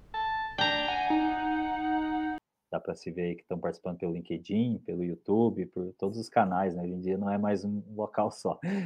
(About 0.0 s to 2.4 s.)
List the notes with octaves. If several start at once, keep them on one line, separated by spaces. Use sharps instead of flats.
A5
D4 G5 A#5
F#5 G#5
D#4